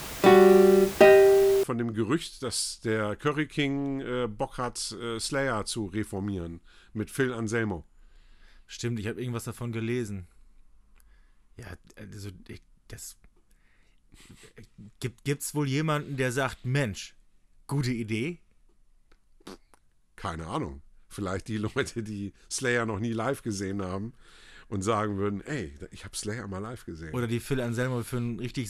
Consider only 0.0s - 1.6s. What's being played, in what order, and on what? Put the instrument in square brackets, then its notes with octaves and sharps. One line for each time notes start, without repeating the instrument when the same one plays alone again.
[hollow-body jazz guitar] G3 F#4
G4 D#5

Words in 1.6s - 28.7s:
von dem Gerücht, dass der Curry King äh, Bock hat, äh, Slayer zu reformieren mit Phil Anselmo? Stimmt, ich habe irgendwas davon gelesen. Ja, also ich, das gibt es wohl jemanden, der sagt, Mensch, gute Idee? Keine Ahnung. Vielleicht die Leute, die Slayer noch nie live gesehen haben und sagen würden, ey, ich habe Slayer mal live gesehen. Oder die Phil Anselmo für einen richtig